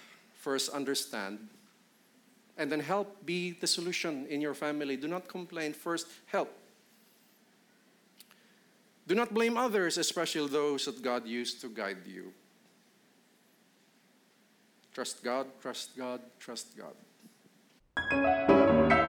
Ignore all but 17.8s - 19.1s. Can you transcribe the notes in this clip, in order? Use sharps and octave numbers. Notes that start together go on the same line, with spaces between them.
G#6
C#4 D#7
E5 F#5
G2 G3 C#4 E4
D#2 C#5
F5 E6 G6 B6 C#7